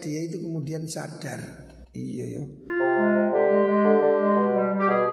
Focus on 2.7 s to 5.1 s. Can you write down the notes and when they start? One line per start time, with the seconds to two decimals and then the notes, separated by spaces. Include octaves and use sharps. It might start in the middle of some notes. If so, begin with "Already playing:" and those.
Already playing: F4
2.79 C3
2.97 G#3
3.14 C3
3.32 D3 G4
3.50 G#3
3.66 G#3
3.85 D3
4.02 D3
4.19 G#3
4.36 B2
4.53 G3
4.71 G3
4.80 G4
4.88 B2 G#4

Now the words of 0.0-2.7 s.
dia itu kemudian sadar. Iya ya.